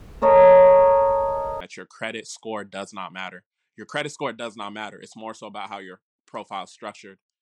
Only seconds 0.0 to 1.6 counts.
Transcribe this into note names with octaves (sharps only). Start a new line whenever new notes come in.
A4 A#4 C#5 D#5